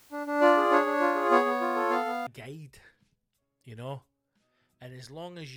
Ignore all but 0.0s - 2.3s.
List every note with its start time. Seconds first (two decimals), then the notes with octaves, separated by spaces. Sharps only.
0.12 D4
0.27 D4
0.41 F4 D5
0.57 G#4
0.71 D4 C#5
0.86 D4
1.00 F4
1.15 G#4
1.31 B3 C#5
1.46 B3
1.61 F4
1.76 A4
1.90 B3 F5
2.06 B3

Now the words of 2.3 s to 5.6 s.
guide, you know? And as long as